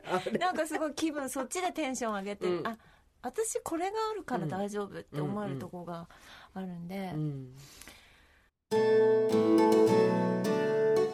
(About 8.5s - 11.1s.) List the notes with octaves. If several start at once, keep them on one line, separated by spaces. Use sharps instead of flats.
B2 A3 A4
A2 E3 A3
A4
F#4
B2 F#3 A3 A4
D3 A3 D4
F#4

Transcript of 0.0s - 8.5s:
あれ。なんかすごい気分そっちでテンション上げて、うん。あ私これがあるから大丈夫って思えるとこがあるんで、うん